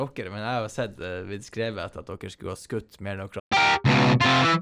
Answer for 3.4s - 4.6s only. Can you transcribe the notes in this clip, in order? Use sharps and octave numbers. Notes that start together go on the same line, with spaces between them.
G4 A#4
C#2 B2
C3 F4
E3